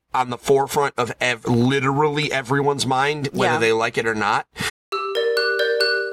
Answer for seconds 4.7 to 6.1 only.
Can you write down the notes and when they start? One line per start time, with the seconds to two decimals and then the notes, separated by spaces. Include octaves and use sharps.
4.92 G4 E6
5.15 A#4 D5
5.37 G4 F#6
5.59 A#4 D5 G6
5.80 G4 F#6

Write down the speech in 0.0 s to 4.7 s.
on the forefront of ev- literally everyone's mind, whether Yeah. they like it or not.